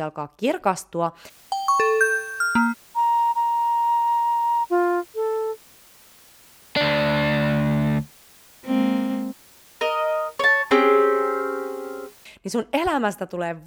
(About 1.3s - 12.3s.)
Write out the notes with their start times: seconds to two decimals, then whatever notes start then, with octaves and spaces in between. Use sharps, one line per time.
1.52 G5
1.68 C#6
1.80 A4
2.01 G6
2.40 F6
2.55 A#3
2.95 A#5
3.35 A#5
4.70 F4
5.15 A4
6.76 D2 D4
8.66 G#3 A#3 C4
9.81 A#4 D#5
10.39 C#5 A5
10.71 C4 C#4 G4 G#4